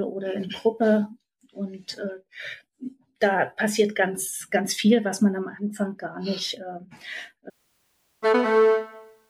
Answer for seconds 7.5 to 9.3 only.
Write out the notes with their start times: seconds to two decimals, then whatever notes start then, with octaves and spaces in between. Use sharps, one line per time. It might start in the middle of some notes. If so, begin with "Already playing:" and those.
8.23 A3
8.34 B3
8.44 A3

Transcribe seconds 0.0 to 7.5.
oder in Gruppe und äh, da passiert ganz, ganz viel, was man am Anfang gar nicht äh,